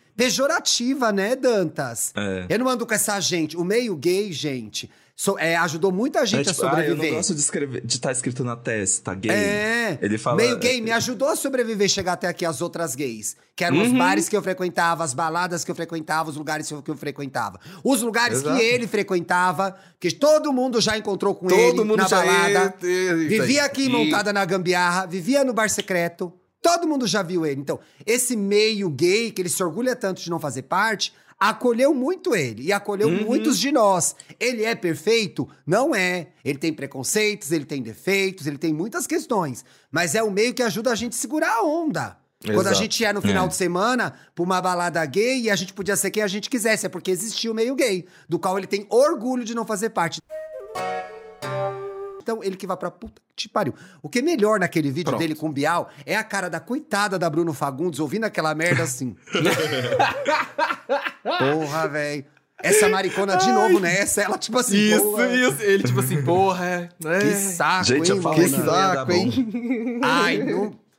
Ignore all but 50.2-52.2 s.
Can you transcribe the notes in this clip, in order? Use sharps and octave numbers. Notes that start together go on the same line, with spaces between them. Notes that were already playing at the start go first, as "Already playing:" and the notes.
D#5
C5
G4
A4
F#3 A3 D#4 F#4 A#4
A4
C3 G3 D4 G4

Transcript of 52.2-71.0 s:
Então, ele que vai pra puta que te pariu. O que é melhor naquele vídeo Pronto. dele com o Bial é a cara da coitada da Bruno Fagundes ouvindo aquela merda assim. Porra, velho. Essa maricona de novo nessa, ela tipo assim, Isso, porra, isso. Ele, tipo assim, porra, é. Que saco, Gente, hein, Mona? que saco, hein? bom. Ai, não...